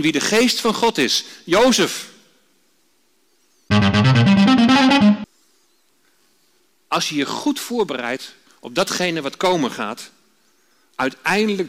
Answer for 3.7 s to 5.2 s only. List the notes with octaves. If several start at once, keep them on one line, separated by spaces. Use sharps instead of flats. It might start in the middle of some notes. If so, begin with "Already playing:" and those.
G#2
G2
G#2
C3
A#2
G3
G3
C4
A#3
C4
C#4
C4
C#4
G#3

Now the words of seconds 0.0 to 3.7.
wie de geest van God is. Jozef.